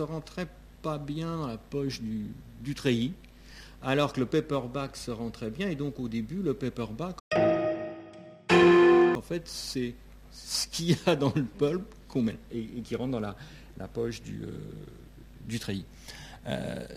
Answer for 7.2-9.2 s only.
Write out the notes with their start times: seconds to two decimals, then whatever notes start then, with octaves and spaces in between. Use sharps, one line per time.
7.32 A1 D#5
8.50 F3 B3 F4 G4 A4 G#5 A5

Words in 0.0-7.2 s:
rentrait pas bien dans la poche du, du treillis, alors que le paperback se rentrait bien et donc au début le paperback